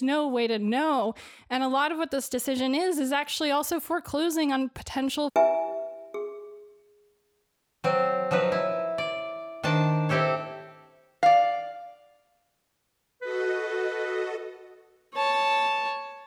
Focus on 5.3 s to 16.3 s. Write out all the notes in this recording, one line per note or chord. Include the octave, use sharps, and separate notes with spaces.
E4 G4 B4 E5 G#5
G#4
F#3 C4
F3 F#3 D#4 B4
E4
D5
D#3 D4 C5 A5
C4 E4 G4 A4 C#5
D5 F5
F#4 A4 B4 D#5
C#5 A5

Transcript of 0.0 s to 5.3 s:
no way to know. And a lot of what this decision is, is actually also foreclosing on potential